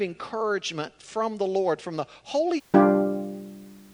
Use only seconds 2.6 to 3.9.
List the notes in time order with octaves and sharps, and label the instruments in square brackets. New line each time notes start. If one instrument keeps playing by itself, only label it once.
[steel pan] G3 D4 F4 G4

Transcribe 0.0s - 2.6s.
encouragement from the Lord, from the Holy